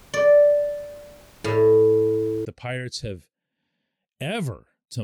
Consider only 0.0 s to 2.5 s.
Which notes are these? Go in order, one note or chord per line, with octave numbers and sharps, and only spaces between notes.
D5
A2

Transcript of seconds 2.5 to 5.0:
the Pirates have ever to